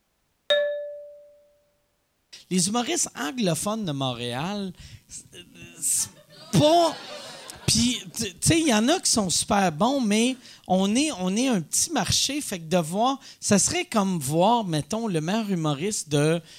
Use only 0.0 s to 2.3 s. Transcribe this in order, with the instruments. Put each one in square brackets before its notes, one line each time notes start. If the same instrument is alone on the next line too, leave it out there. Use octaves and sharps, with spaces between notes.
[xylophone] D5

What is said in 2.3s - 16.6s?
Les humoristes anglophones de Montréal, pas. Puis, tu sais, il y en a qui sont super bons, mais on est, on est un petit marché. Fait que de voir, ça serait comme voir, mettons, le meilleur humoriste de